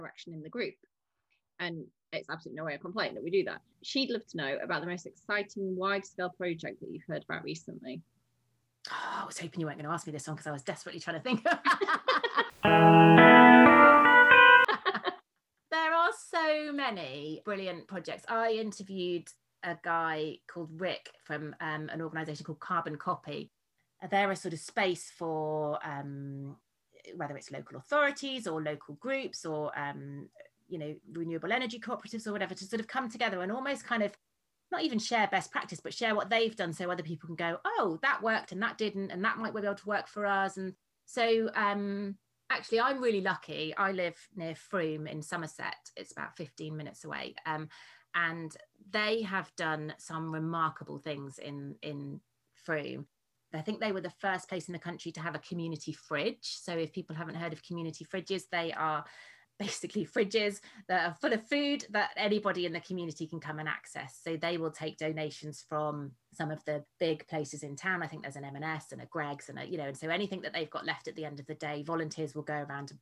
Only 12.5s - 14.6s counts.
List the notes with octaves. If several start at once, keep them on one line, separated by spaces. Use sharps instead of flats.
E3 G#3
B3 E4 A4 B4
D4 A#4
B4
B4 C5